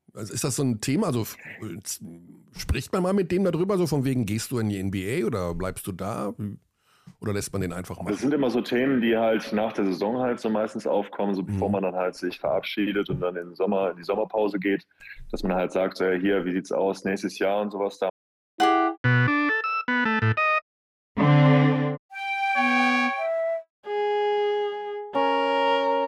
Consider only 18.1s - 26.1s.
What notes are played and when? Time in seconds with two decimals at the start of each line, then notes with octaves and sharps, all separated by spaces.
18.60 E4 G4 G#4 F#5
19.04 B2
19.28 D4
19.49 A4
19.64 E6
19.88 B3
20.05 A3
20.22 A2
20.37 D#5
21.18 D3 C4 D4
22.12 G5
22.56 B3 C#5
23.17 E5
23.87 G#4
25.15 C#4 A#4